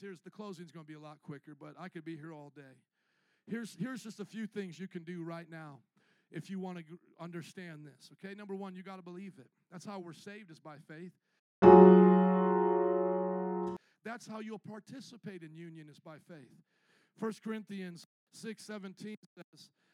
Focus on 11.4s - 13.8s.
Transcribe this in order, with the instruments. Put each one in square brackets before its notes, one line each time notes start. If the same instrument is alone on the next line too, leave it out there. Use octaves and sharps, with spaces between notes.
[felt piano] F#3 F4 F#4 G#4